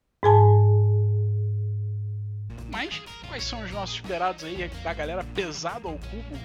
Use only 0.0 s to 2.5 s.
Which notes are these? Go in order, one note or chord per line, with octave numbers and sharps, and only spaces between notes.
G#2 G#4 G#5 A5